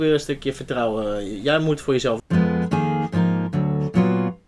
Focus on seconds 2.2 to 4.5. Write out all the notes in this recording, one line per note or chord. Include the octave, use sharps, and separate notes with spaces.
F2 F3 G#3 B3
F2 D#3 A#3 D#4 G#4
G#2 F3 A#3 D#4 A#4
D2 D3 F#3
A#2 F#3 B3 F4